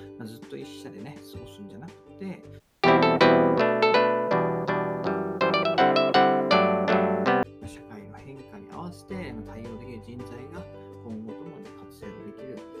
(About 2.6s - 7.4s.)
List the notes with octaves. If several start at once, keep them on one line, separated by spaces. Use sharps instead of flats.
E2 B2 G3 C4 E4 G4
A4
E2 B2 G3 C4 E4 B4
B2 A3 D4
A4
B2 A3 D4 B4
E2 B2 G3 D4
E2 B2 G3 D4
F#2 E3 G3
F#2 E3 G3 C5
D5
E5
D3 G3 C4 E4 F#5
E5
D3 G3 C4 E4 F#5
G2 F#3 A3 D4 D5
G2 F#3 A3 D4
C3 G3 B3